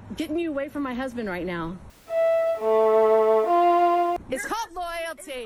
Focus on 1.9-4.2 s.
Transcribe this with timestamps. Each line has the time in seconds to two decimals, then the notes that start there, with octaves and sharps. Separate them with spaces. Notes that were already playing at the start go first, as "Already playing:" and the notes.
2.09 E5
2.58 A3
3.47 F4